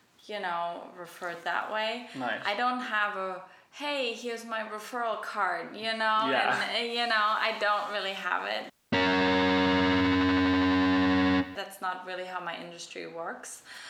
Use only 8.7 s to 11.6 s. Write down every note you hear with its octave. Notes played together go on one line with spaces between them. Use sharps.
C#4 A#4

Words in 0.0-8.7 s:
you know, referred that way. Nice. I don't have a hey, here's my referral card, you know, Yeah. and uh, you know, I don't really have it.